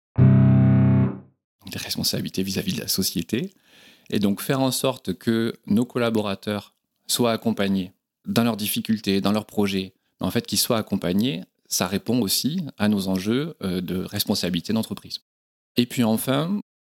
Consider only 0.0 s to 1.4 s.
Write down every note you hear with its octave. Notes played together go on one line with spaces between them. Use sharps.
G2 C3 G3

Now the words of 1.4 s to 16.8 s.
des responsabilités vis-à-vis de la société, et donc faire en sorte que nos collaborateurs soient accompagnés dans leurs difficultés, dans leurs projets, en fait qu'ils soient accompagnés, ça répond aussi à nos enjeux euh, de responsabilité d'entreprise. Et puis enfin,